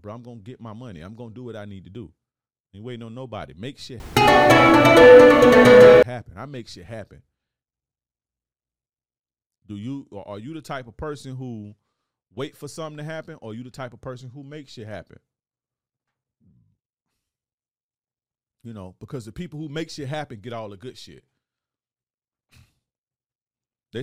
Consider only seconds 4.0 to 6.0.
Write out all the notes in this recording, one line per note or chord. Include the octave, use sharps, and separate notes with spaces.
G#4
D4 F#4
C#4 E4
D4
E4
B3 D4
D4
C#4
B3
A3 C#4
G#3 B3
E3 G#3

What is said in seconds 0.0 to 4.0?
bro. I'm gonna get my money. I'm gonna do what I need to do. Ain't waiting on nobody. Make shit